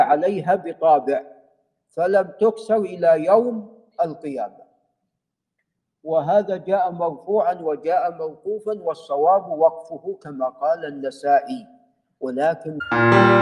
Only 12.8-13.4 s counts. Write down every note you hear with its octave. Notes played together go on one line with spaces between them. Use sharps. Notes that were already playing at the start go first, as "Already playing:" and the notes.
Already playing: F6
A#2
G3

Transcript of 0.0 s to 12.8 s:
عليها بطابع. فلم تكسر إلى يوم القيامة. وهذا جاء مرفوعا وجاء موقوفا والصواب وقفه كما قال النسائي. ولكن